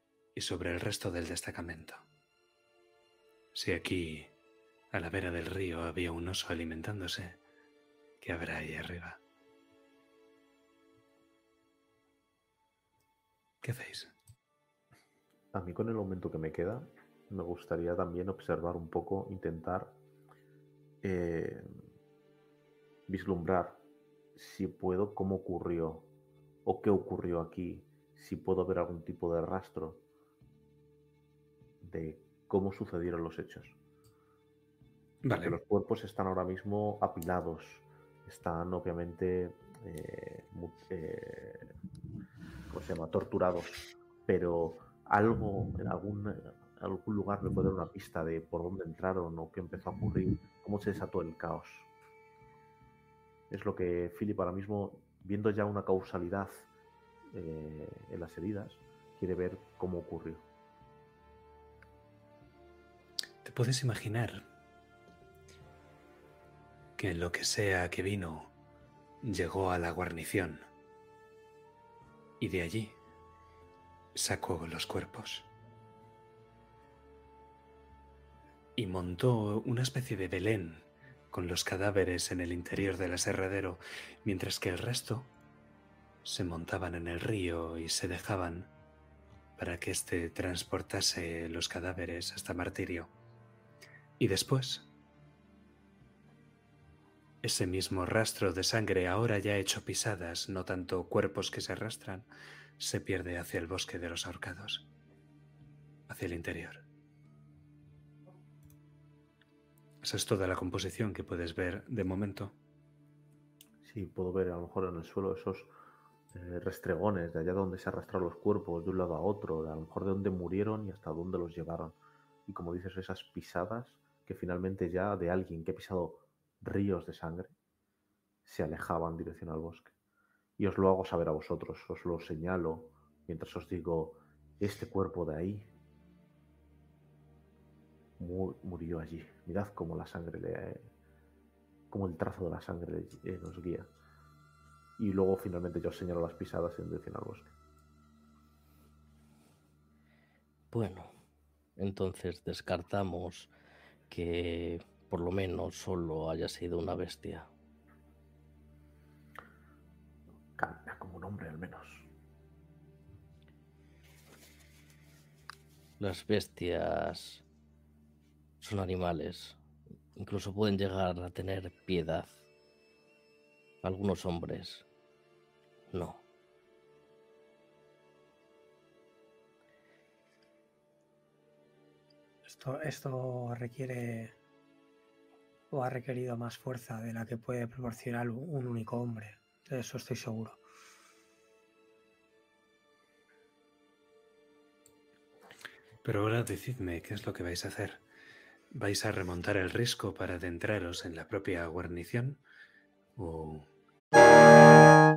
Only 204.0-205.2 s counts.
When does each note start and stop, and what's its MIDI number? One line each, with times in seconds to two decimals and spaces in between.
204.14 204.87 39
204.14 204.87 46
204.14 205.10 51
204.14 204.92 74
204.14 205.09 80